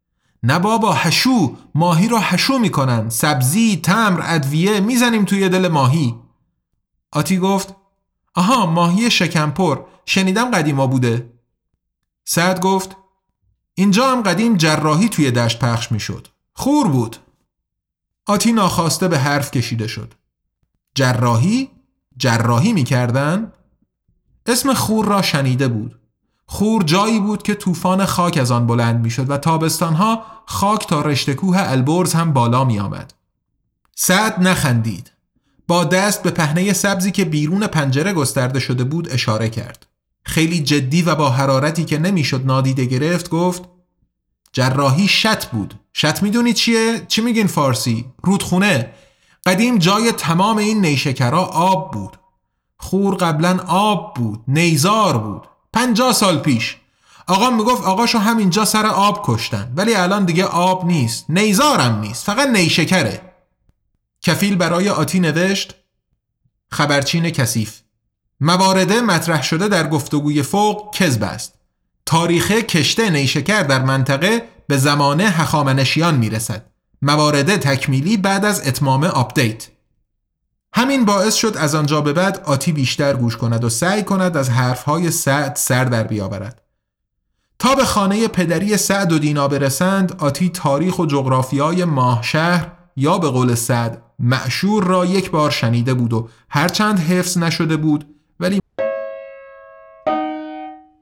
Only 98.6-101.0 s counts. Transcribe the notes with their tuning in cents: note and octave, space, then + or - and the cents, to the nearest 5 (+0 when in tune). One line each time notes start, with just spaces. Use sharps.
C#5 -30 E5 -30
D#4 -10 F#5 +35 D#6 -10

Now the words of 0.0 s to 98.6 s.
نه بابا هشو ماهی رو هشو می‌کنن. سبزی، تمر، ادویه می‌زنیم توی دل ماهی. آتی گفت آها ماهی شکمپر. شنیدم قدیما بوده. سعد گفت اینجا هم قدیم جراحی توی دشت پخش می‌شد. خور بود. آتی ناخواسته به حرف کشیده شد. جراحی؟ جراحی می‌کردن؟ اسم خور را شنیده بود. خور جایی بود که طوفان خاک از آن بلند می‌شد و تابستانها خاک تا رشته کوه البرز هم بالا می آمد. سعد نخندید. با دست به پهنه سبزی که بیرون پنجره گسترده شده بود اشاره کرد. خیلی جدی و با حرارتی که نمی‌شد نادیده گرفت گفت جراحی شت بود. شت می‌دونی چیه؟ چی میگین فارسی؟ رودخونه. قدیم جای تمام این نیشکرا آب بود. خور قبلا آب بود. نیزار بود. پنجاه سال پیش. آقا می‌گفت آقاشو همینجا سر آب کشتن. ولی الان دیگه آب نیست. نیزارم نیست. فقط نیشکره. کفیل برای آتی نوشت خبرچین کثیف. موارده مطرح شده در گفتگوی فوق کذب است. تاریخ کشته نیشکر در منطقه به زمان هخامنشیان می‌رسد. موارد تکمیلی بعد از اتمام آپدیت. همین باعث شد از آنجا به بعد آتی بیشتر گوش کند و سعی کند از حرفهای سعد سر در بیاورد. تا به خانه پدری سعد و دینا برسند آتی تاریخ و جغرافیای ماه شهر یا به قول سعد معشور را یک بار شنیده بود و هرچند حفظ نشده بود ولی